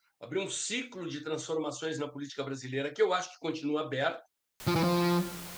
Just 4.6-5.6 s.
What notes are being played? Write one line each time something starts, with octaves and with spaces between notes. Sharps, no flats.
F3
E3
F3